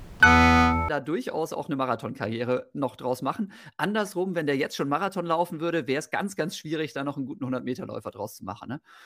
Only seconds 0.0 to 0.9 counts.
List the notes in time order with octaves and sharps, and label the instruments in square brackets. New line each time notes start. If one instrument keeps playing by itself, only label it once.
[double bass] E2 [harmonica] B3 [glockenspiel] A5 E6 C#7 [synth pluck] F#6